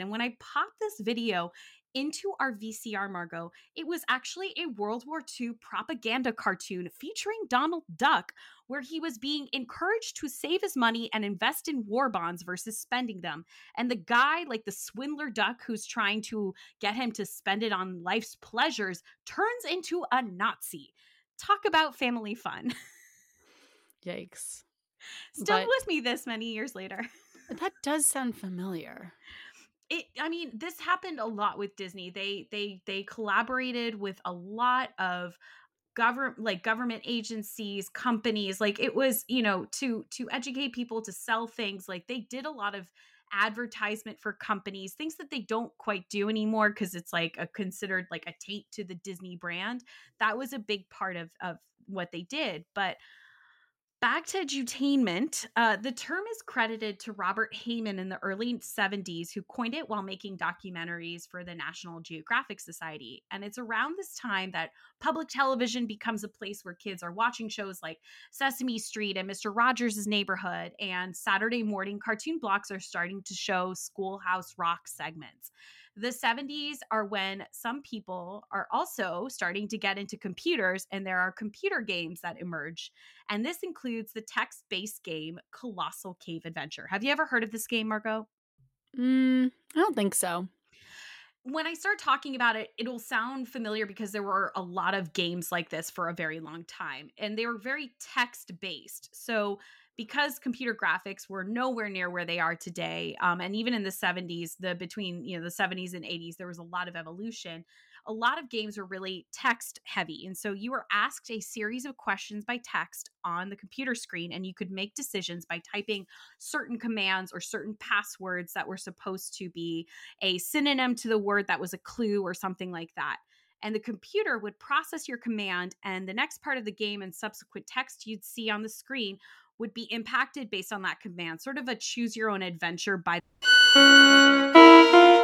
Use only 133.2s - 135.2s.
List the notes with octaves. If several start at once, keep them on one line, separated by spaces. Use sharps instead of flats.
F#6
C#4
E4 A#4
F4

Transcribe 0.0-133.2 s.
And when I popped this video into our VCR, Margot, it was actually a World War II propaganda cartoon featuring Donald Duck, where he was being encouraged to save his money and invest in war bonds versus spending them. And the guy, like the swindler duck who's trying to get him to spend it on life's pleasures, turns into a Nazi. Talk about family fun. Yikes. Still but with me this many years later. that does sound familiar it i mean this happened a lot with disney. They they they collaborated with a lot of government like government agencies companies like it was you know to to educate people to sell things like they did a lot of advertisement for companies things that they don't quite do anymore because it's like a considered like a taint to the disney brand. That was a big part of of what they did but Back to edutainment, uh, the term is credited to Robert Heyman in the early 70s, who coined it while making documentaries for the National Geographic Society. And it's around this time that public television becomes a place where kids are watching shows like Sesame Street and Mr. Rogers' Neighborhood, and Saturday morning cartoon blocks are starting to show Schoolhouse Rock segments. The 70s are when some people are also starting to get into computers, and there are computer games that emerge. And this includes the text based game Colossal Cave Adventure. Have you ever heard of this game, Margot? Mm, I don't think so when I start talking about it, it'll sound familiar because there were a lot of games like this for a very long time, and they were very text based. So because computer graphics were nowhere near where they are today um, and even in the 70s the between you know the 70s and 80s there was a lot of evolution a lot of games were really text heavy and so you were asked a series of questions by text on the computer screen and you could make decisions by typing certain commands or certain passwords that were supposed to be a synonym to the word that was a clue or something like that. And the computer would process your command and the next part of the game and subsequent text you'd see on the screen would be impacted based on that command, sort of a choose your own adventure by